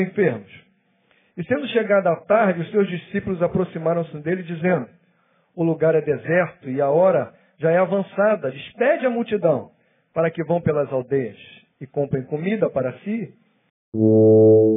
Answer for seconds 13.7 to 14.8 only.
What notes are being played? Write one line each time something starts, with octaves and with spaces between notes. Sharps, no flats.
A2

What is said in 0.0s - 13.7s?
enfermos. E sendo chegada a tarde, os seus discípulos aproximaram-se dele, dizendo, o lugar é deserto e a hora já é avançada. Despede a multidão para que vão pelas aldeias e comprem comida para si.